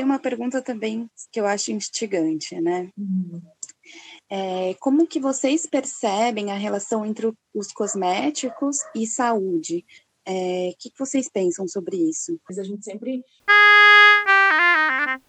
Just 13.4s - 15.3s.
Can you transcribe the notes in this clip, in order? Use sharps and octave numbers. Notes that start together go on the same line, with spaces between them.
G#4
G4
D#4
F4
D#4
C4
D4
C4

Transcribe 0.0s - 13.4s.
uma pergunta também que eu acho instigante, né? Uhum. É, como que vocês percebem a relação entre os cosméticos e saúde? O é, que, que vocês pensam sobre isso? A gente sempre